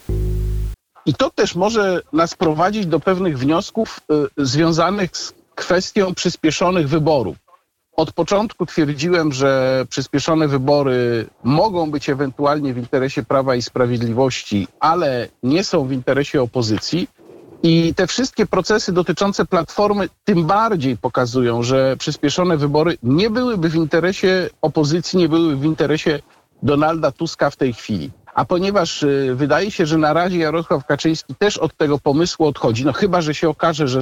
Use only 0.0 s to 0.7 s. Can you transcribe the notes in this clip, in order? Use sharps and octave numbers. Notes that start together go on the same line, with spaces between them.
G#1